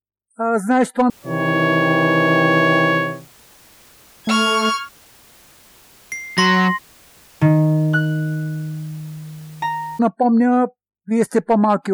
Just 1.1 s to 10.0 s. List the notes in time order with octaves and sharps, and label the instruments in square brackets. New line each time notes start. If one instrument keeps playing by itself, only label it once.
[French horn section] C3 D#3 E3 [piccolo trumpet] C#5
[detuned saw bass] A3 [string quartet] C#6 F6 G#6
[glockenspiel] C7
[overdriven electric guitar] F#3 [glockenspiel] C6 A#6
[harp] D#3
F#6
A#5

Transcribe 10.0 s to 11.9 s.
напомня, вие сте по-малки